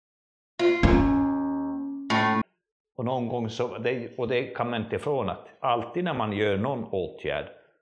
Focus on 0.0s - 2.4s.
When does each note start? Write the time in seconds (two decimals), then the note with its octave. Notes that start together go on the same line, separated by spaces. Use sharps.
0.59 F4
0.83 D#2 C#4
2.10 A2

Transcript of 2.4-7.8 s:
Och någon gång så, och det kan man inte ifrån att alltid när man gör någon åtgärd